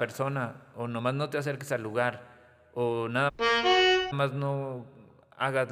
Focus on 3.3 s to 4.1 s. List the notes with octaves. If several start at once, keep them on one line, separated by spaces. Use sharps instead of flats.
A#3
F#4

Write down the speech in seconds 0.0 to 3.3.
persona o nomás no te acerques al lugar o nada